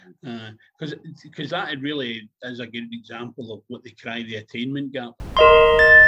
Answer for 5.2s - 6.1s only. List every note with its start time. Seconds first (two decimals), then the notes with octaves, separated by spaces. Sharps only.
5.37 A#4 D#5 C6
5.79 A6